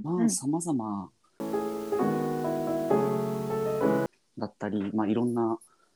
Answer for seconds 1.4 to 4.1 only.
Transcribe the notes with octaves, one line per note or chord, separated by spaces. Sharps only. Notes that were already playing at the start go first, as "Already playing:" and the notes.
Already playing: E3 A3 C#4
G#4
G#4
D#3 G#3 B3 F#4
E4
E4
C#3 F#3 A3 G#4
A4
D#5
C#3 E3 G#3 C#4 B4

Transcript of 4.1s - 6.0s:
だったり、まあいろんな